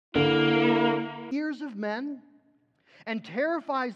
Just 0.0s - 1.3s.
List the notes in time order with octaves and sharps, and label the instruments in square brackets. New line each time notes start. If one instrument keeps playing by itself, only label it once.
[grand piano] D3 [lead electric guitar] A#3 [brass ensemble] E4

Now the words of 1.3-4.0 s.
ears of men and terrifies